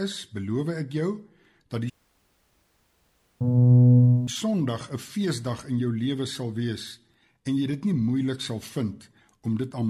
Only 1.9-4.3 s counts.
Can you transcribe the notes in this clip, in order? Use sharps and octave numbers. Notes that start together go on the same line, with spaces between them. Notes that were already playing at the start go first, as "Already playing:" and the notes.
B2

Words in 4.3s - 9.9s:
Sondag 'n feesdag in jou lewe sal wees en jy dit nie moeilik sal vind om dit aan